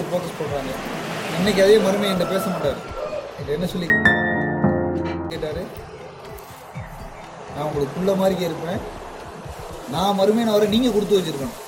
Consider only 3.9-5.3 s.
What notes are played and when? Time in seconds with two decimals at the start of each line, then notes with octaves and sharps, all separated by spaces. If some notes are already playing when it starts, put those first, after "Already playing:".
Already playing: F2 D3 A3 A#6
4.05 F3 A6
4.34 D3
4.64 F2
4.93 E3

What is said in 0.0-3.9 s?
ஒரு ஃபோக்கஸ் பண்ணுறாங்க இன்றைக்கி அதே மறுமை என்கிட்ட பேச மாட்டார். என்கிட்ட என்ன சொல்லி